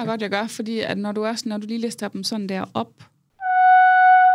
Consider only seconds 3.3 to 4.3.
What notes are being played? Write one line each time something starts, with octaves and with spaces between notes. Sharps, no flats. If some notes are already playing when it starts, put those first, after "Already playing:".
F#5